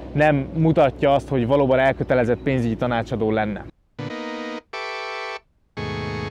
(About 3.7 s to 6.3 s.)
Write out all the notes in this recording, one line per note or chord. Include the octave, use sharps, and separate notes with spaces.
A#2 D3 B3
A#3 B3 D#4
G4 A4 B4 E5 C#6 D6
D#2 G#2 B2 A3 G#4 C#6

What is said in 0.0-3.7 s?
nem mutatja azt, hogy valóban elkötelezett pénzügyi tanácsadó lenne.